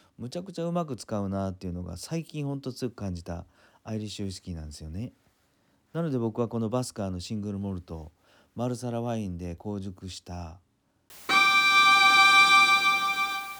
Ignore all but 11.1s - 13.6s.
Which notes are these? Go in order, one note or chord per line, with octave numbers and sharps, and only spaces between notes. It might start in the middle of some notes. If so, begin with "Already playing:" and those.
G5 D6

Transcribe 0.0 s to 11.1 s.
むちゃくちゃうまく使うなっていうのが最近ほんと強く感じたアイリッシュウイスキーなんですよね。なので僕はこのバスカーのシングルモルトマルサラワインで香熟した